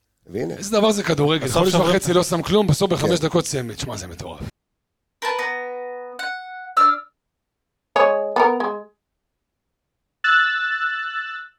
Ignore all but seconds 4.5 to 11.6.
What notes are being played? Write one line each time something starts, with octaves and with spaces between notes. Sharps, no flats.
A#4 B4 A5
B3 A#5
F#5
D4 E6 F6
G#3 G#4 C#5
B3 A4 A#4
G#3
E6 F#6 A6